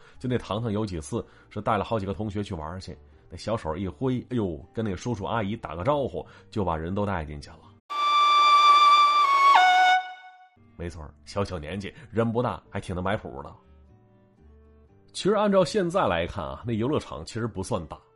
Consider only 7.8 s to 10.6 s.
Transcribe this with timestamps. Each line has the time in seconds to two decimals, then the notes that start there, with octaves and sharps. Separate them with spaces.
7.95 D6
9.24 C#6
9.56 F#5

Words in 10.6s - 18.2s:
没错，小小年纪，人不大，还挺能摆谱的。其实按照现在来看啊，那游乐场其实不算大